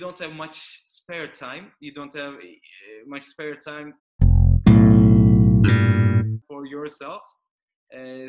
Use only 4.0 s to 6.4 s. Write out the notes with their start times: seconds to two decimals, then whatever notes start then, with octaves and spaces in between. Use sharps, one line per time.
4.21 F1
4.66 B1 A2
5.64 G2 A#2